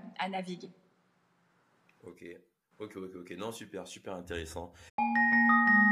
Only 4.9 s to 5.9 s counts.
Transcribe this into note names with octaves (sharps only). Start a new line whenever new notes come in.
A#3 G#5
A#6
A#3 A#6
D#6
G#3 A#6